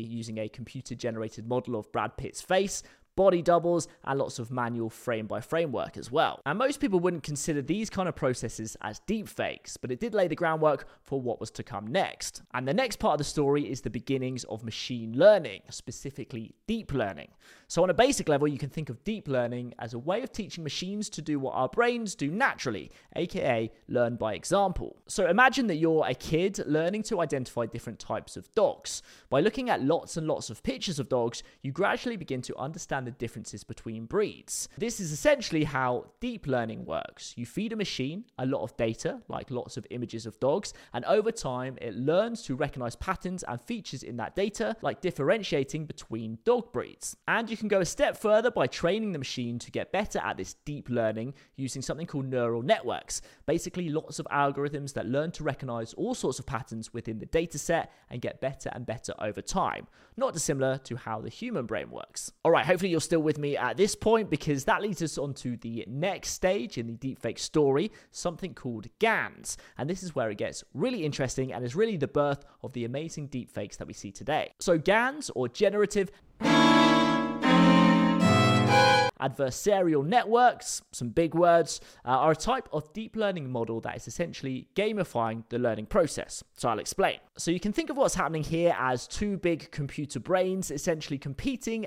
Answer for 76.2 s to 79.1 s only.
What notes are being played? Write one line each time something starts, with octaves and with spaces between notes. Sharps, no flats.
D#3 A#3 C#4 D4 E4
F3 A3 C4 C#4 D#4
G#2 B2 E5
B4 C5 G5 G#5